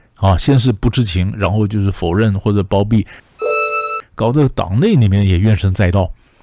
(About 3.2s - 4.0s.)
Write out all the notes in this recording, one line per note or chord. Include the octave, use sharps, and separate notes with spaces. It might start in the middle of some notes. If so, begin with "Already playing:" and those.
A4 B4 D5 E6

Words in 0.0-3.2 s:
啊，先是不知情，然后就是否认或者包庇，